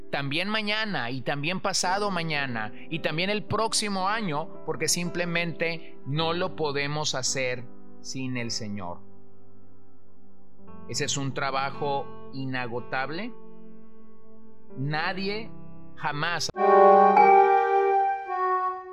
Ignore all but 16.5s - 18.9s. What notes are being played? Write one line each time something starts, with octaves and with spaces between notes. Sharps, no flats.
G3 G#3 F#4 G5
G4 A#4 G#5
F#4